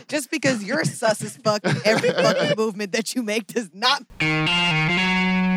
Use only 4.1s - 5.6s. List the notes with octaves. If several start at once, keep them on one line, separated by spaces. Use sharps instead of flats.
D#3
F3
D#3
F3
F#3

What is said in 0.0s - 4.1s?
Just because you're sus as fuck in every fucking movement that you make does not